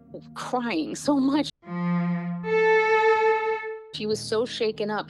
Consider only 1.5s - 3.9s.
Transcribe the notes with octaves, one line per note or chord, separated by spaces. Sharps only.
F3
A4